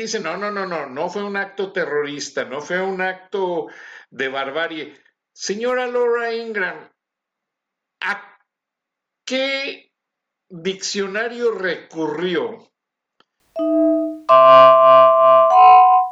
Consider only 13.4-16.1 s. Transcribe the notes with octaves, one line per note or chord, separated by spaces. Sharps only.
D#4 E5
E5 C6 D6
F#5 B5 C6